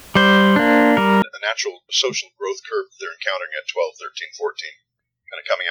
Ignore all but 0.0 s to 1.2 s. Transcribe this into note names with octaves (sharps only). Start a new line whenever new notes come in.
G3 C5
A#3 D4
G3 A#4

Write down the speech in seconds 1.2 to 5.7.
a, a natural social growth curve they're encountering at 12, 13, 14, kind of coming